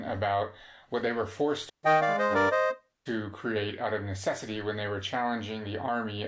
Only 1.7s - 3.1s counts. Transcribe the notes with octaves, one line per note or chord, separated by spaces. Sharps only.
D#3 D#5 G5
D5 F5
G#3
C5 D#5
G2 A#4 D5
C5 D#5